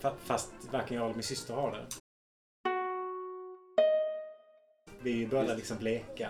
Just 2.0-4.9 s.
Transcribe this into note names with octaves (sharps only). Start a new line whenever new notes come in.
F#4
D#5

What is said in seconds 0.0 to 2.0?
fa- Fast varken jag eller min syster har det.